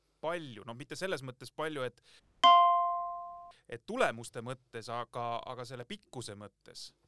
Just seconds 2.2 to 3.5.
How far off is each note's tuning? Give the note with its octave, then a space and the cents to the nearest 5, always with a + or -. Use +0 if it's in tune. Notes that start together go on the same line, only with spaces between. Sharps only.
F5 -5 C6 +0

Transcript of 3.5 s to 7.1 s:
et tulemuste mõttes, aga, aga selle pikkuse mõttes